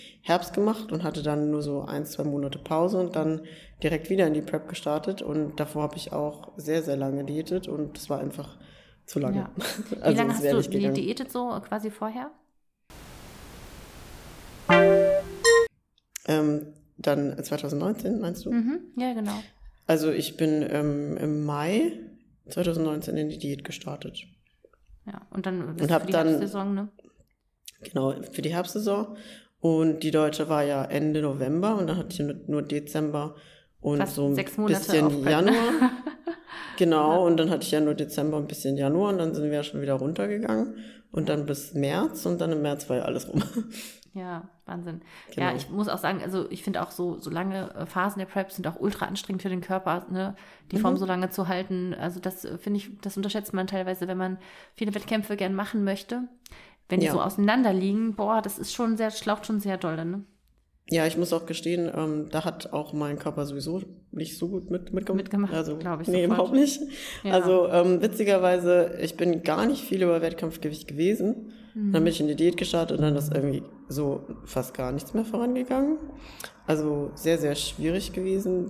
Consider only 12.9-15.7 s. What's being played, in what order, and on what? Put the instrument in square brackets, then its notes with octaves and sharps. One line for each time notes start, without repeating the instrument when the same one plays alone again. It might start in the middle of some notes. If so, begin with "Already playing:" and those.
[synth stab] F3 F4 G4 [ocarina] D5
[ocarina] A#4 [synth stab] C6 A#6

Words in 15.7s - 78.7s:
Ähm, dann 2019, meinst du? Mhm. Ja, genau. Also ich bin ähm, im Mai 2019 in die Diät gestartet. Ja, und dann und hab für die dann, Herbstsaison, ne? Genau, für die Herbstsaison. Und die deutsche war ja Ende November und dann hatte ich nur Dezember und Fast so ein bisschen Januar. Genau, und dann hatte ich ja nur Dezember ein bisschen Januar und dann sind wir ja schon wieder runtergegangen und dann bis März und dann im März war ja alles rum. Ja, Wahnsinn. Genau. Ja, ich muss auch sagen, also ich finde auch so, so lange äh, Phasen der Prep sind auch ultra anstrengend für den Körper, ne, die Mhm. Form so lange zu halten. Also das äh, finde ich, das unterschätzt man teilweise, wenn man viele Wettkämpfe gern machen möchte. Wenn die Ja. so auseinander liegen, boah, das ist schon sehr, schlaucht schon sehr doll, ne? Ja, ich muss auch gestehen, ähm, da hat auch mein Körper sowieso nicht so gut mit, mitgemacht. Mitgemacht, also, glaub ich Nee, sofort. überhaupt nicht. Ja. Also ähm, witzigerweise, ich bin gar nicht viel über Wettkampfgewicht gewesen. Mhm. Dann bin ich in die Diät gestartet und dann ist irgendwie so fast gar nichts mehr vorangegangen. Also sehr, sehr schwierig gewesen.